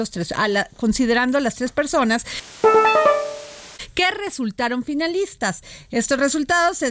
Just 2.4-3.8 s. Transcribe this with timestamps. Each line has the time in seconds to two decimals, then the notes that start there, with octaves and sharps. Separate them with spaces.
2.64 A4
2.74 A4
2.85 A5
2.95 D#5
3.06 D5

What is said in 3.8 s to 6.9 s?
que resultaron finalistas. Estos resultados se